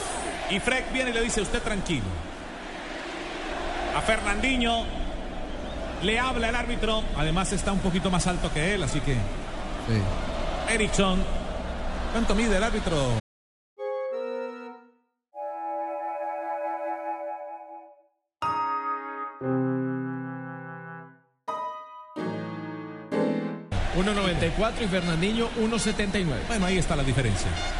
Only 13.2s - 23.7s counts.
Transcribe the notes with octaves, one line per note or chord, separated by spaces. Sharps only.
G#4 C5 C#6
B3 A#4 E6
E4 D5 F#5 G#5
C#4 D#4 G#4 A#5 D#6
C3 E3 C4
D#5 B5 D#6
A2 E3 F#3 D#4
E3 G#3 A3 B3 C4 D4